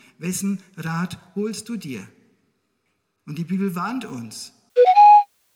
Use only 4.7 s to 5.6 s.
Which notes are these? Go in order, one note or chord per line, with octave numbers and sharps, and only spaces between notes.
B4
F#5
G#5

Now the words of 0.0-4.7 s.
Wessen Rat holst du dir? Und die Bibel warnt uns.